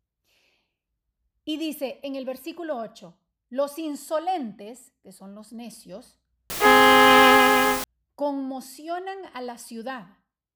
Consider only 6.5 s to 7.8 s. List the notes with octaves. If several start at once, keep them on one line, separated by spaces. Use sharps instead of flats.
C4 G#4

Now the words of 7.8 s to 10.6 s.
conmocionan a la ciudad,